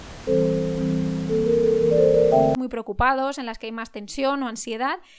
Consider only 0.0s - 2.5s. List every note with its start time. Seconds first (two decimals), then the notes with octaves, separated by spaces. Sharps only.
0.27 E3 G3 C4 A4 C5
0.78 E3 G3 C4
1.29 E3 A#3 A4
1.46 A#4
1.63 A4
1.81 E3 A#3 A#4
1.91 D5
1.97 A4 C5
2.14 A#4 D5
2.31 D3 A3 C4 E5 G5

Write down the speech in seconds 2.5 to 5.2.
muy preocupados, en las que hay más tensión o ansiedad